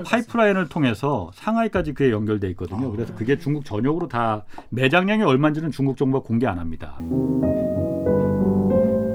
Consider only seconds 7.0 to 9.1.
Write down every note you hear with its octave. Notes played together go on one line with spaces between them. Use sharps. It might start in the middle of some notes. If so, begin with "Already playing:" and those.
Already playing: E2
C3 D#3
F#1 D#5
F#2 E3
G1 B4
G2 F#3
A1 C5